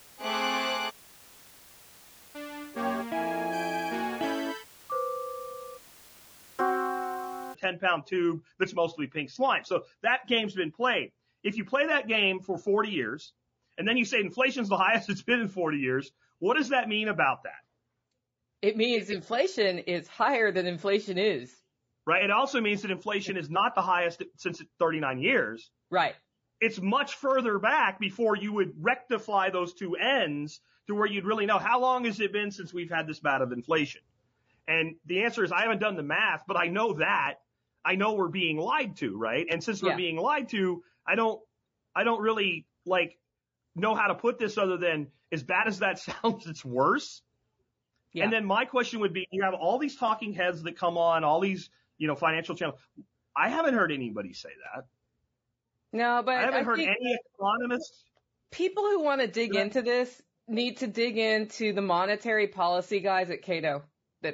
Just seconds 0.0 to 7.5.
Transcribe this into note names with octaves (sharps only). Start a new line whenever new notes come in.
A3 C4 G#4 C5 D6 F#6
D4
F#2 A#3 G4 C#5
F2 E4 G#5
G6 D7
A#3 F#4
C#4 E4 A4 B5 G6
B4 C5 D6
C4 F#4